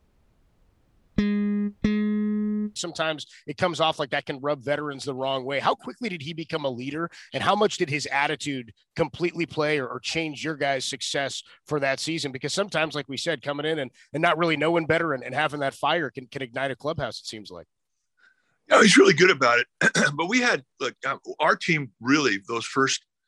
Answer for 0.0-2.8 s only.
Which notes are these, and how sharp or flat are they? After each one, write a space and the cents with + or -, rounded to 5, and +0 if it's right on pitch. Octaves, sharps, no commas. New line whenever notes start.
G#3 -20
G#3 +20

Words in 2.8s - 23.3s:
sometimes sometimes it comes off like that can rub veterans the wrong way. How quickly did he become a leader, and how much did his attitude completely play or, or change your guys' success for that season? Because sometimes, like we said, coming in and, and not really knowing better and, and having that fire can, can ignite a clubhouse, it seems like. Yeah, he's really good about it. but we had like uh, our team really those first